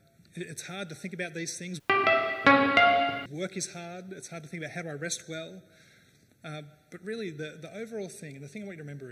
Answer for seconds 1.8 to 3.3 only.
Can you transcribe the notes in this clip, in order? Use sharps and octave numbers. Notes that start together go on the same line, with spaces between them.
G4
E5
C#4
F5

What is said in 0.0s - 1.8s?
it's hard to think about these things.